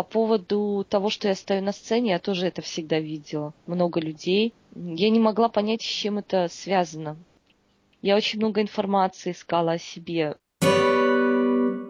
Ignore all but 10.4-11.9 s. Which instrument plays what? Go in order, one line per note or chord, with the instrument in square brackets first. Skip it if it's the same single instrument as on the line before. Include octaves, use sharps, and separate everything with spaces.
[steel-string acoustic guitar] G3 B3 B4 C#5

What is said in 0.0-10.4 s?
поводу того, что я стою на сцене, я тоже это всегда видела. Много людей. Я не могла понять, с чем это связано. Я очень много информации искала о себе.